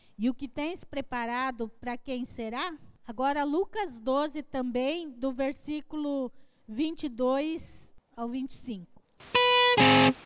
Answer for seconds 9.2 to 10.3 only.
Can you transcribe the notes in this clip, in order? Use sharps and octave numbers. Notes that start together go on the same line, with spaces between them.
B4
C4 G#4